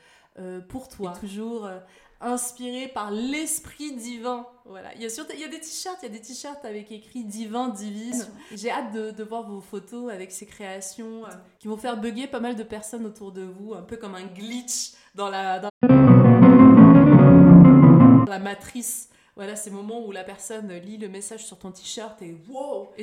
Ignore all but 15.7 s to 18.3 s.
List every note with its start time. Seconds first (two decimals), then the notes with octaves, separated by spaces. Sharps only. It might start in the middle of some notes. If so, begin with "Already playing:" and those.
15.83 B3
15.89 C#2 C4
16.07 B2 F#3 B3
16.24 A#2 B3
16.42 F#3 B3 C4
16.59 A2 C4
16.77 E3 A3 B3 C#4
16.95 D2 C#4
17.06 D4
17.12 C#3 F#3 A3
17.19 B3 C#4
17.29 F2
17.47 D3 F3
17.65 D2 C4
17.82 C#3 E3 B3
18.00 A#2 C4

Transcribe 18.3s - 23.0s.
la matrice. Voilà, ces moments où la personne lit le message sur ton t-shirt et wow Et